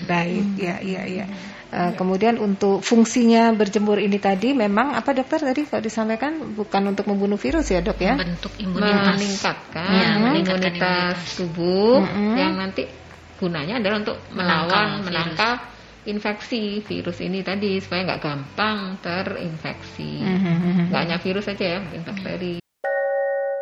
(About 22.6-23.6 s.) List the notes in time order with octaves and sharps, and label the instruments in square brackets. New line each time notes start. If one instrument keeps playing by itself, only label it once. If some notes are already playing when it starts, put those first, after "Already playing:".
[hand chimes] C#5 D#5 G5 F#6 A#6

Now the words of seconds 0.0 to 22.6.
Baik, hmm. ya iya iya. Uh, kemudian untuk fungsinya berjemur ini tadi memang apa dokter tadi kalau disampaikan bukan untuk membunuh virus ya dok ya? Bentuk imunitas. Meningkatkan, ya, meningkatkan imunitas, imunitas tubuh -hmm. yang nanti gunanya adalah untuk melawan, menangkal infeksi virus ini tadi supaya nggak gampang terinfeksi. Mm-hmm. Nggak hanya virus saja ya, mungkin bakteri,